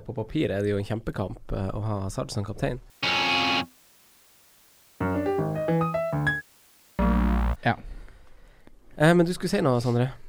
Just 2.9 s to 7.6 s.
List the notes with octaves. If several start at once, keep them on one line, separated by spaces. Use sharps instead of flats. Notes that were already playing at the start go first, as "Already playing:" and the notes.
F2 C#4
F#2
D4
G4
G#1
D#5
E3
D#6
E5
D2
G#6
A#1 F#3 A3